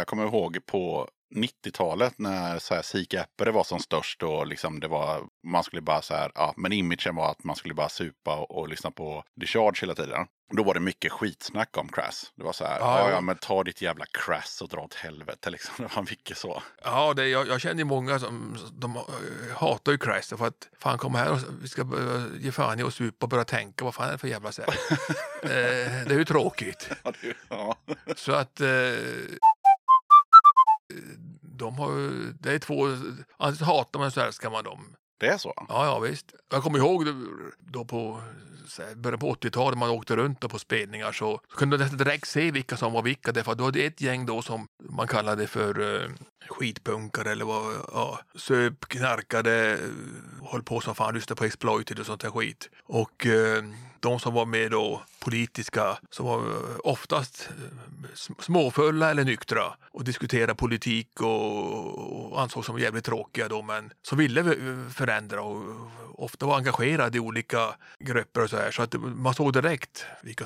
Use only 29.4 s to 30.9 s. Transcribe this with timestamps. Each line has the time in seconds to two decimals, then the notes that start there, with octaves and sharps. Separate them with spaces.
29.43 A5
29.65 G5
29.89 C6
30.11 D6
30.33 E6
30.45 D6
30.57 C6
30.67 A5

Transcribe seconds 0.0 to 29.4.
Jag kommer ihåg på 90-talet när så här Sik Epper var som störst och liksom det var, man skulle bara så här, ja, men imagen var att man skulle bara supa och, och lyssna på The Charge hela tiden. Då var det mycket skitsnack om Crash. Det var så här, Ja, ja, ja. men ta ditt jävla Crash och dra åt helvete liksom. Det var mycket så. ja, det, jag, jag känner ju många som de, eh, hatar ju Crash för att fan kom här och vi ska börja ge fan i att supa och börja tänka vad fan är det för jävla sätt. eh, det är ju tråkigt. Ja, det. Så att eh,